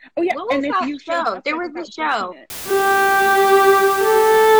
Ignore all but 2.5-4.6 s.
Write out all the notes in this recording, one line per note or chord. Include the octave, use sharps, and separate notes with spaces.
G4
A4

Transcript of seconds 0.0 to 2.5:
Oh yeah. What was and if that you show? There was a show.